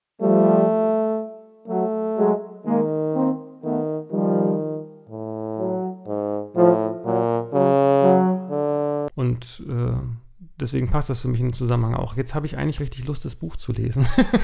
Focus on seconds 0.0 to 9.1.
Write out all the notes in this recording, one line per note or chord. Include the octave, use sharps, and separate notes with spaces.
F3 G3 A3
F#3 A3
F#3 G#3
D#3 G#3 A#3
A#3 C4
D#3 A3 B3
D#3 F3 G3
A2
F#3
G#2
A2 F3
A#2 F#3
C#3 F#3
F#3
D3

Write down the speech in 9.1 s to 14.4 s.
Und äh, deswegen passt das für mich in den Zusammenhang auch. Jetzt habe ich eigentlich richtig Lust, das Buch zu lesen.